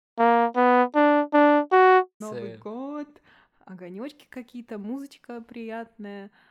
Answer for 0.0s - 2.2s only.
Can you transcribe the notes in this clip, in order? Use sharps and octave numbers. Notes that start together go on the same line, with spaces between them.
A#3
B3
D4
D4
F#4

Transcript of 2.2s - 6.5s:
Новый год, огонечки какие-то, музычка приятная.